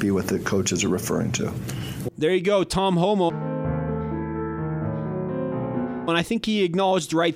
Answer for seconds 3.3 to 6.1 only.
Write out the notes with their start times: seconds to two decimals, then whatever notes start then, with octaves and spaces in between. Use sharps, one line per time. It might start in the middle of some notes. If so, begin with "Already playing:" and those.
Already playing: D#3 A3
3.41 C4
3.64 D#2
3.88 A3
4.11 E4
4.35 A4
4.58 D#3
4.82 A2
5.05 F#3
5.28 C4
5.52 B1
5.74 B2